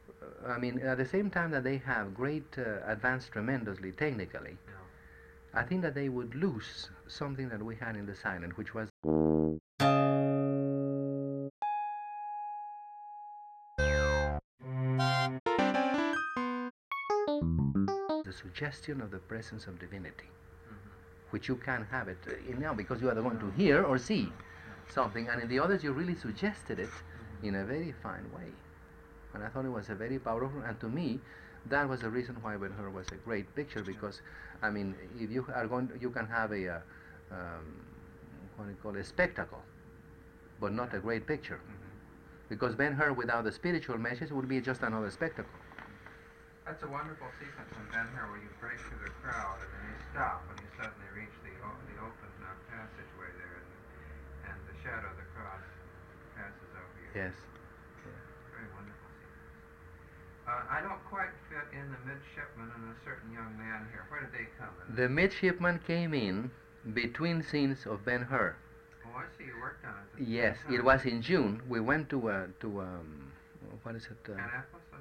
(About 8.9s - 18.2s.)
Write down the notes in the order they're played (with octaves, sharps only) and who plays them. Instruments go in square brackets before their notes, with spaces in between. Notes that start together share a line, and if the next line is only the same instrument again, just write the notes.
[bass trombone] D#2
[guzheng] C#3 D#5 A5
[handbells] G#5
[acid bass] D2 [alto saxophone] C5
[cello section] C3
[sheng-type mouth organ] F5 G5 C6
[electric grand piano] F4 A4 A#4 A#5
G3 C4 D4 G4 D5 G5
C4 C#4 D5 G5 G#5
D4 E4
D#6 G6
B3 C6
[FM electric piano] C#6
G#4
D4
E2
C#2
G2
G4
D#4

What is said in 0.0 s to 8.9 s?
I mean, at the same time that they have great uh, advanced tremendously technically. I think that they would lose something that we had in the silent, which was